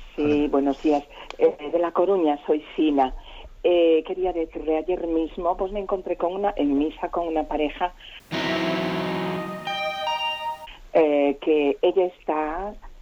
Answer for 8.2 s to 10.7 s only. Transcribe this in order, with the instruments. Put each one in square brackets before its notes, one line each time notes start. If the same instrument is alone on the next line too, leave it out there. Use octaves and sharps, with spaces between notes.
[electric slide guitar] E3 F#3 D#4 [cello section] C4 E4
[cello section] D#5
[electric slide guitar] G5
A#5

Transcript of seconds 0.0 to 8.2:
Sí, buenos días. Eh, de La Coruña, soy Sina. Eh, quería decirle, ayer mismo pues me encontré con una, en misa con una pareja